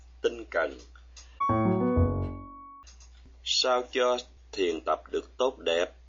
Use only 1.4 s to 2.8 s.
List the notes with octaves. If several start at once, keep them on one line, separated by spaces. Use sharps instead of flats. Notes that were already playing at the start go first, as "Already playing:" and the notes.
Already playing: C#6
A2
F#3
B3
F#1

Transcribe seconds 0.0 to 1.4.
tinh cần.